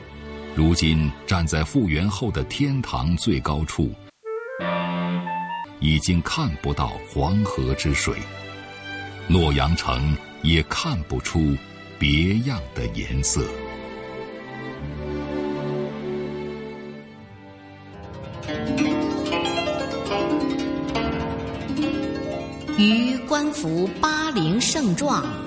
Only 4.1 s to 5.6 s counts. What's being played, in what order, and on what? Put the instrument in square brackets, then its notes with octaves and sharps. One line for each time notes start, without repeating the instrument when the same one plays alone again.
[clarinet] A4
A#4
C5
[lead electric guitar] F2 [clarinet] D5
[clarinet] A5
A#5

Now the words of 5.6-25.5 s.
已经看不到黄河之水，洛阳城也看不出别样的颜色。于观夫巴陵胜状，